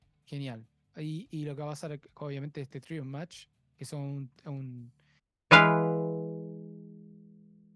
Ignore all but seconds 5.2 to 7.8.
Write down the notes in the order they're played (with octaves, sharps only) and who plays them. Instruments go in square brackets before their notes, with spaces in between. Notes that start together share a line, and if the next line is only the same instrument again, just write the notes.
[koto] E3 G#3 B4 F5